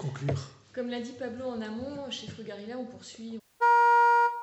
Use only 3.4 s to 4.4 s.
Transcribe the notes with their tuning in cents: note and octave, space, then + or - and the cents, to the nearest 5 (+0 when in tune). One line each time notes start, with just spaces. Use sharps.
A#4 +30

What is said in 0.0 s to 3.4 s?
conclure. Comme l'a dit Pablo en amont, chez Frugarilla, on poursuit,